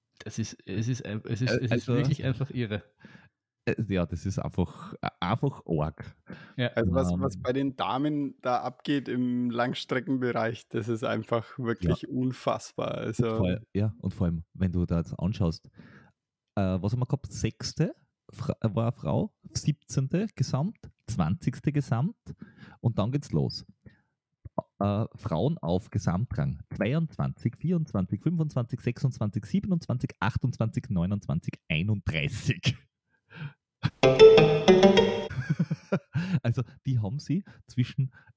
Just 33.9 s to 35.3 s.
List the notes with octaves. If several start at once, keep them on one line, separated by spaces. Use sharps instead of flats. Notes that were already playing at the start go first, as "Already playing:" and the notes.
C3
A4
D#3
F#3
G3
A#4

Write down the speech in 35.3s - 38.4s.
also die haben sie zwischen